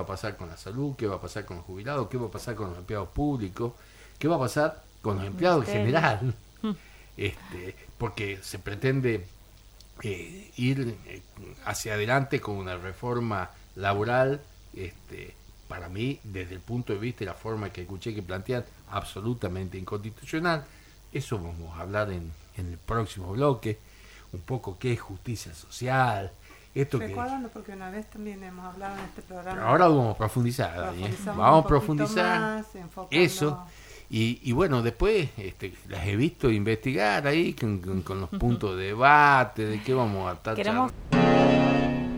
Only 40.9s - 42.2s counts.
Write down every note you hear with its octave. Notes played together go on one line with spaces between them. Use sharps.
F2 C#3 F3 B3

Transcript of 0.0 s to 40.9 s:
a pasar con la salud, qué va a pasar con los jubilados, qué va a pasar con los empleados públicos, qué va a pasar con los empleados en general. Este, porque se pretende eh, ir eh, hacia adelante con una reforma laboral, este, para mí, desde el punto de vista y la forma que escuché que plantean, absolutamente inconstitucional. Eso vamos a hablar en, en el próximo bloque, un poco qué es justicia social, esto. Recuérdalo porque una vez también hemos hablado en este programa. Ahora vamos a profundizar, ¿eh? Vamos a profundizar más, eso. Y, y bueno, después este, las he visto investigar ahí con, con- con los puntos de debate, de qué vamos a estar Queremos-